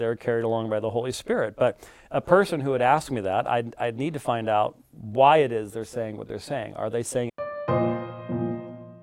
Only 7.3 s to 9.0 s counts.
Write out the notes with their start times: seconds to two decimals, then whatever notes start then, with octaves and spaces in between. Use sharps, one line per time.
7.38 D5
7.68 A#2 F3 C5 D#5
8.29 A#2 F3